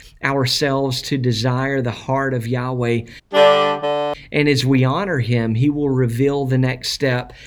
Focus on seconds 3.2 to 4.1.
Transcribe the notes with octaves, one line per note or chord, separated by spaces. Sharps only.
D3 G3 D4 G4
D3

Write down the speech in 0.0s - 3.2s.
ourselves to desire the heart of Yahweh.